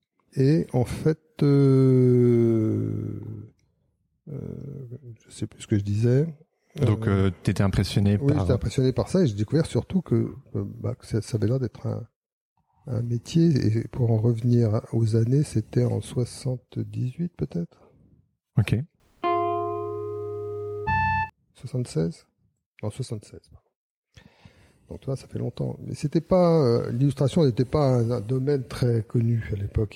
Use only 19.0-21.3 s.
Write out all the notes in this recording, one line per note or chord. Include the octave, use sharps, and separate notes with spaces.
G#2 F4 G#4
C2 F#2 A5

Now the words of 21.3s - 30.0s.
76 En 76, pardon. Donc toi, ça fait longtemps. Mais c'était pas euh, l'illustration n'était pas un, un, domaine très connu à l'époque.